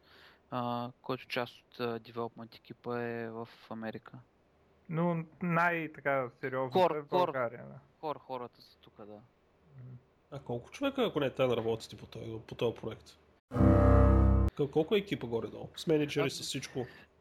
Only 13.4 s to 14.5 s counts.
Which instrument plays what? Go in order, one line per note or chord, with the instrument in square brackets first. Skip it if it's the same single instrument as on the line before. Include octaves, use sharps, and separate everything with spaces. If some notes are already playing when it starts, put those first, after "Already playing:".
[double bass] C2 G2